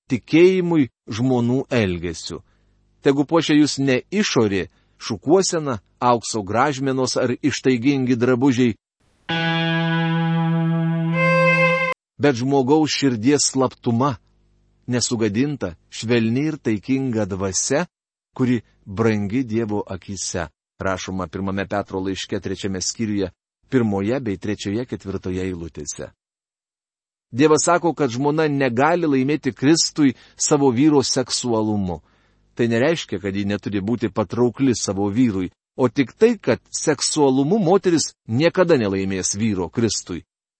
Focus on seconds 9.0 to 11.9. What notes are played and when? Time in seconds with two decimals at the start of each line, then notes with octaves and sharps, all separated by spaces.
9.30 E3
11.15 C5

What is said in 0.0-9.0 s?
tikėjimui žmonų elgesiu. Tegu puošia jūs ne išorė, šukuosena, aukso gražmenos ar ištaigingi drabužiai,